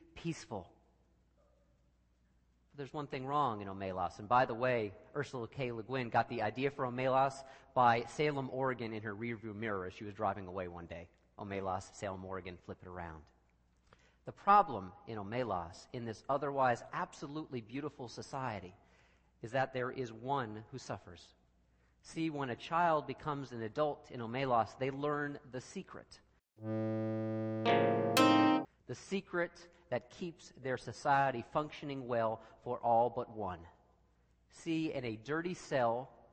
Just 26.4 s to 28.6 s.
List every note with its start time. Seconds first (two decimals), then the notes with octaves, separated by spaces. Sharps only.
26.59 A2
27.66 C#3 F3 A#3
28.17 C4 D#4